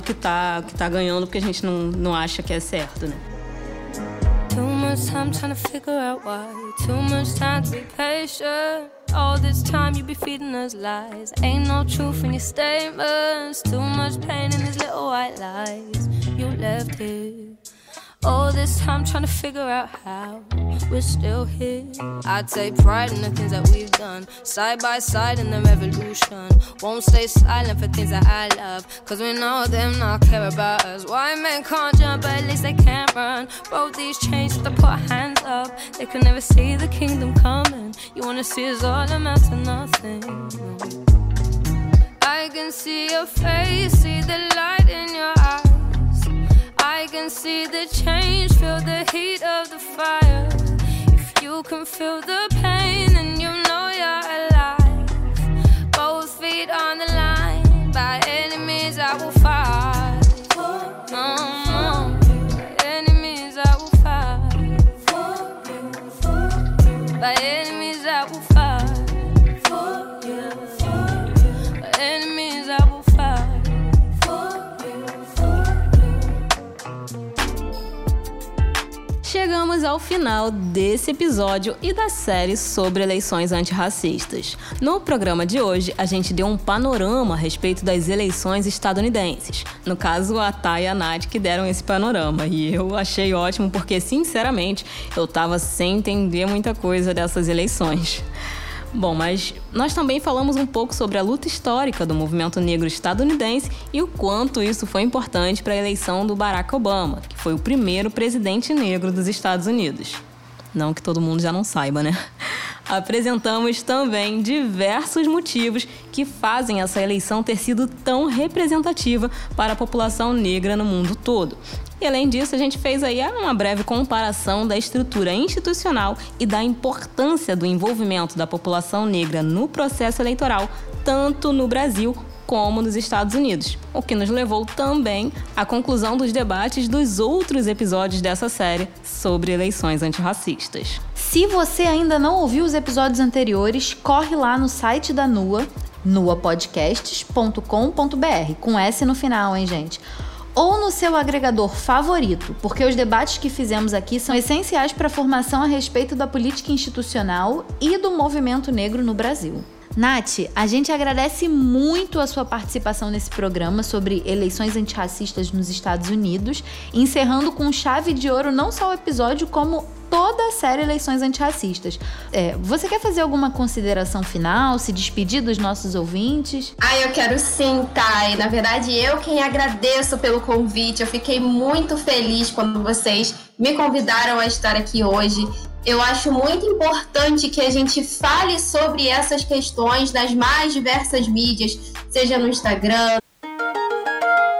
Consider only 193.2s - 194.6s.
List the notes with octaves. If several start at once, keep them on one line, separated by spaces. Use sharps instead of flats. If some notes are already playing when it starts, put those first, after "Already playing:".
D#4
A#3 F5
G#4 A#5
A#3 G#5
D#4 G#5
A#3 F5
G#4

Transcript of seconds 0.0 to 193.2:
que tá, que tá ganhando, porque a gente não, não acha que é certo, né? All this time you be feeding us lies. Ain't no truth in your statements. Too much pain in these little white lies. You left. All this time trying to figure out how we're still here. I take pride in the things that we've done, side by side in the revolution. Won't stay silent for things that I love, cause we know them not care about us. Why men can't jump, but at least they can't run. Both these chains with the put hands up, they can never see the kingdom coming. You wanna see us all amount to nothing. I can see your face, see the light in your eyes. I can see the change, feel the heat of the fire. If you can feel the pain, chegamos ao final desse episódio e da série sobre eleições antirracistas. No programa de hoje, a gente deu um panorama a respeito das eleições estadunidenses. No caso, a Thay e a Nath que deram esse panorama. E eu achei ótimo porque, sinceramente, eu tava sem entender muita coisa dessas eleições. Bom, mas nós também falamos um pouco sobre a luta histórica do movimento negro estadunidense e o quanto isso foi importante para a eleição do Barack Obama, que foi o primeiro presidente negro dos Estados Unidos. Não que todo mundo já não saiba, né? Apresentamos também diversos motivos que fazem essa eleição ter sido tão representativa para a população negra no mundo todo. E além disso, a gente fez aí uma breve comparação da estrutura institucional e da importância do envolvimento da população negra no processo eleitoral, tanto no Brasil como nos Estados Unidos, o que nos levou também à conclusão dos debates dos outros episódios dessa série sobre eleições antirracistas. Se você ainda não ouviu os episódios anteriores, corre lá no site da NUA, nuapodcasts.com.br, com S no final, hein, gente? ou no seu agregador favorito, porque os debates que fizemos aqui são essenciais para a formação a respeito da política institucional e do movimento negro no Brasil. Nath, a gente agradece muito a sua participação nesse programa sobre eleições antirracistas nos Estados Unidos, encerrando com chave de ouro não só o episódio, como toda a série Eleições Antirracistas. É, você quer fazer alguma consideração final, se despedir dos nossos ouvintes? Ah, eu quero sim, Thay. Na verdade, eu quem agradeço pelo convite. Eu fiquei muito feliz quando vocês me convidaram a estar aqui hoje. Eu acho muito importante que a gente fale sobre essas questões nas mais diversas mídias, seja no Instagram,